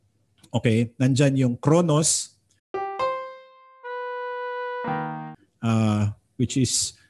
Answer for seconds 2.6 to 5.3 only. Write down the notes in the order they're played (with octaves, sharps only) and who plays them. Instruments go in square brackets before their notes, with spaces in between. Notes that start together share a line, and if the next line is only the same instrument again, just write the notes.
[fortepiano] G4
C5 C6
[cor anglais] B4
[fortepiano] D#3 A#3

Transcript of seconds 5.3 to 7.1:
uh, which is